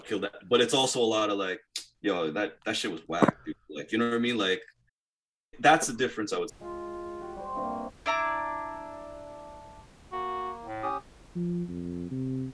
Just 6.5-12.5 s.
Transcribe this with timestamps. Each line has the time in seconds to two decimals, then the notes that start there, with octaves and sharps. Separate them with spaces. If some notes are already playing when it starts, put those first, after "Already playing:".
6.61 G#3 F4
7.21 F#4 G4
7.36 G3 C5
7.55 G2 C3 A#3 F#4
8.06 D4 E4 A#5 D6
10.12 A#3 F#4
10.63 A2
10.83 C#4 G4 D#6
11.35 F3
11.68 F2
12.11 C3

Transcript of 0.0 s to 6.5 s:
kill that but it's also a lot of like yo that that shit was whack dude. like you know what i mean like that's the difference i would